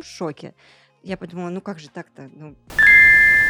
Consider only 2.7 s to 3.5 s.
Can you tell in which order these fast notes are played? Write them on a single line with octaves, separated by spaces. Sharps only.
A6 G#6 C7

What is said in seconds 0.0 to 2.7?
шоке. Я подумала, ну как же так-то? Ну,